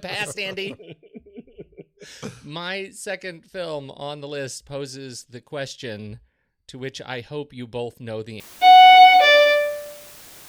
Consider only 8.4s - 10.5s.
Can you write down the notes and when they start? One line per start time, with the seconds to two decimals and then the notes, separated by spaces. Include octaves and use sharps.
8.62 F#5
9.22 D5